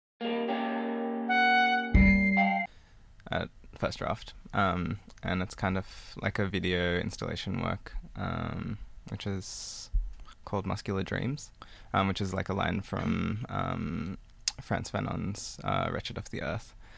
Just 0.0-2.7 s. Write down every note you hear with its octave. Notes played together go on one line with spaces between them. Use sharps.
G3 A#3
A#3 C#4 G4
F#5
G3 C7
F5 G5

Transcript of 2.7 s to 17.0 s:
at Firstdraft, um, and it's kind of like a video installation work, um, which is called Muscular Dreams, um, which is like a line from um, Frantz Fanon's uh, Wretched of the Earth,